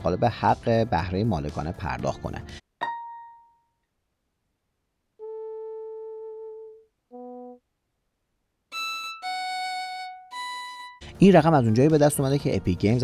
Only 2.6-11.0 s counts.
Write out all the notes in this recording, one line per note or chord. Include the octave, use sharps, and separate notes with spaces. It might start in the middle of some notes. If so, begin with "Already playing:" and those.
A#5
A4
B3
E6
F#5
B5